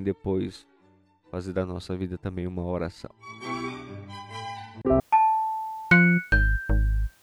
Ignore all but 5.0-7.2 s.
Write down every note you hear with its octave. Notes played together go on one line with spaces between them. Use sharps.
A5
F3 F#6 C#7
G#1 G6
G#1